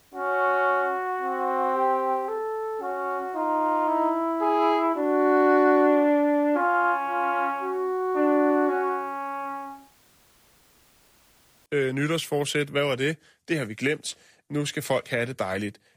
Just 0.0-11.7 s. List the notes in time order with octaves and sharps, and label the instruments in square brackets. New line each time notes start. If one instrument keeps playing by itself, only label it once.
[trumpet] C#4 [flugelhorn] F#4
[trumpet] C4
[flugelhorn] G4
A4
[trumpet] C#4 [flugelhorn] F#4
[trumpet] D#4 [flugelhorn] F4
[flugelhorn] E4
[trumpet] G#4
[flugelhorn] D4 [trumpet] F#4
[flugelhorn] C#4 [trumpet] F4
[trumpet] F4
F#4
[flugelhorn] D4
C#4